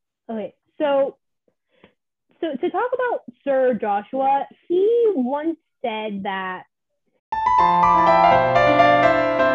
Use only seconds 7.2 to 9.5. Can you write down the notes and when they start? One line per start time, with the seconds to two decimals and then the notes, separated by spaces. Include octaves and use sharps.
7.32 A5
7.46 B5
7.58 F3 A5 C6
7.83 B5 D6
7.95 E4 A5
8.07 E5 G5
8.24 F5
8.30 B2 C5 E5
8.55 D5 F5
8.67 D4
8.79 D5 F5
9.03 E4 C5 E5
9.39 C4 C5 E5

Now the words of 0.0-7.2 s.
okay, so so to talk about Sir Joshua, he once said that,